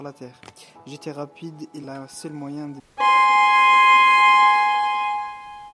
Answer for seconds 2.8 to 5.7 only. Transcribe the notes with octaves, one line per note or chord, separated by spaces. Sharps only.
G#5 C6